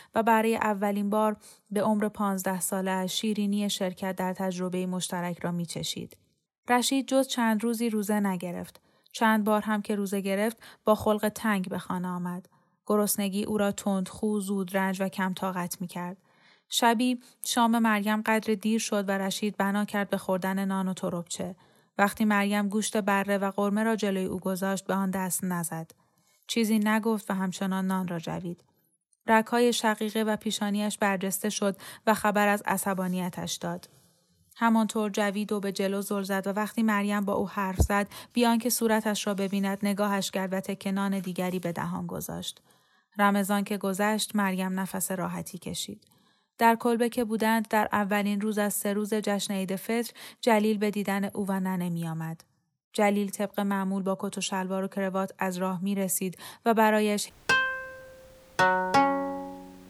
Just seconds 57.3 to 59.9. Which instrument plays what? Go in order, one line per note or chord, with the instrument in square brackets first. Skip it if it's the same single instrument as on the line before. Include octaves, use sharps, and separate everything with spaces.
[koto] C5
F#3
C#4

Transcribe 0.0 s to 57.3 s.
و برای اولین بار به عمر پانزده ساله شیرینی شرکت در تجربه مشترک را می چشید. رشید جز چند روزی روزه نگرفت. چند بار هم که روزه گرفت با خلق تنگ به خانه آمد. گرسنگی او را تندخو، زود رنج و کم طاقت می کرد. شبی شام مریم قدر دیر شد و رشید بنا کرد به خوردن نان و تربچه. وقتی مریم گوشت بره و قرمه را جلوی او گذاشت به آن دست نزد. چیزی نگفت و همچنان نان را جوید. رکهای شقیقه و پیشانیش برجسته شد و خبر از عصبانیتش داد. همانطور جوید و به جلو زل زد و وقتی مریم با او حرف زد بیان که صورتش را ببیند نگاهش کرد و تکنان دیگری به دهان گذاشت. رمضان که گذشت مریم نفس راحتی کشید. در کلبه که بودند در اولین روز از سه روز جشن عید فطر جلیل به دیدن او و ننه می آمد. جلیل طبق معمول با کت و شلوار و کروات از راه می رسید و برایش